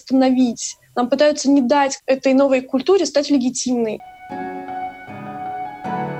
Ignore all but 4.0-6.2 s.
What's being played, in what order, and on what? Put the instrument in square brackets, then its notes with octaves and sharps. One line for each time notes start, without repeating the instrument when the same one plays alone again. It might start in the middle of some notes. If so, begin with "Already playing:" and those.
Already playing: [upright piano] F#5
[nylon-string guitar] F#3 C#4 F#4 [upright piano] G#5
[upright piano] F#5
[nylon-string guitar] C#3 E3 G#3 D4 [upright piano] F#5
[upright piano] F#5
F#5
G#5
[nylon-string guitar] D3 F#3 A3 E4 B4 [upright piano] F#5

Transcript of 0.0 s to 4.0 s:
остановить нам пытаются не дать этой новой культуре стать легитимной.